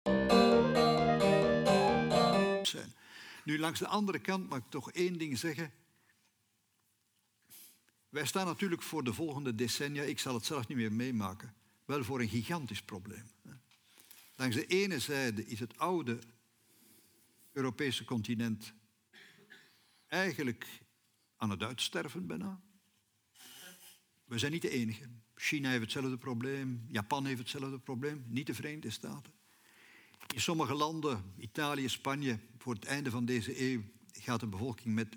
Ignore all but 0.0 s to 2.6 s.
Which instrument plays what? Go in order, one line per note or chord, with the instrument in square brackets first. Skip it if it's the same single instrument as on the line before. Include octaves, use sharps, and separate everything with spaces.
[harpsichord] C2 [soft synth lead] D5
[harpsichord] A#2 G3 A#3 [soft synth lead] C5
[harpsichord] D#2 [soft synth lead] A#4
[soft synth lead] C5
[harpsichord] D#3 A#3 [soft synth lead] D#5
[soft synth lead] F5
[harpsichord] D#2 [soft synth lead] F5
[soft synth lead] D#5
[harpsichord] D#3 G3 [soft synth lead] D5
[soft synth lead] D#5
[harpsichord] D#2 [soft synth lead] D5
[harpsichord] D3 G3 C4 [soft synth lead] C5
[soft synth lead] G#5
[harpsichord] D#2 [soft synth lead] G5
[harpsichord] D3 F3 A#3 [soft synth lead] D#5
[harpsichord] G3 [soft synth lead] D5